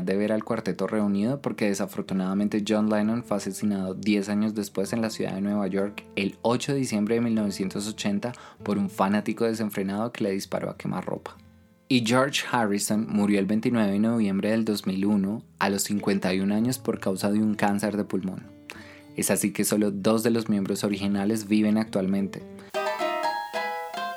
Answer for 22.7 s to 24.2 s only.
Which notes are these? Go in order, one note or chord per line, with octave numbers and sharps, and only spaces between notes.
G4 D#5 B5
A4 A5 B5 D6
D#4 F4 E5
G#5 A#5
B4 E5 G#5 B5
C5 F5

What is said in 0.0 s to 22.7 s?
de ver al cuarteto reunido porque desafortunadamente John Lennon fue asesinado 10 años después en la ciudad de Nueva York el 8 de diciembre de 1980 por un fanático desenfrenado que le disparó a quemarropa y George Harrison murió el 29 de noviembre del 2001 a los 51 años por causa de un cáncer de pulmón. Es así que solo dos de los miembros originales viven actualmente